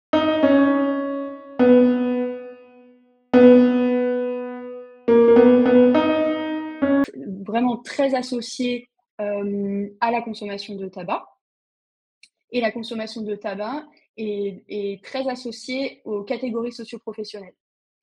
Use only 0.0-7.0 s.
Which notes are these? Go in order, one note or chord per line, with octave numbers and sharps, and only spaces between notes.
D#4
C#4
B3
B3
A#3
A#3
B3
B3
D#4
C#4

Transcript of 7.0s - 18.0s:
vraiment très associé euh, à la consommation de tabac. Et la consommation de tabac est, très associée aux catégories socioprofessionnelles.